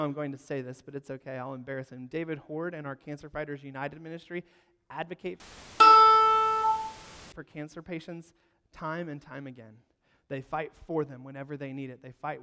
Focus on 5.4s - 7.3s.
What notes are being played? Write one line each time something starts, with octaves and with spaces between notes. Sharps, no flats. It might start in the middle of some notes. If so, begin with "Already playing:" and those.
A4